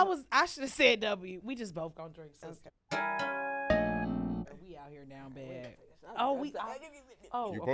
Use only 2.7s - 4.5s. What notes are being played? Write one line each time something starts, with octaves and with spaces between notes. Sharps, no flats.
G3 E4 A#4 G#5
C#4 F4 B5
A#1 A3 D#5
C4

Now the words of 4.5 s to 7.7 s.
Okay. We out here down Wait, bad. take a shot. Oh, we. That's- Oh, You're okay.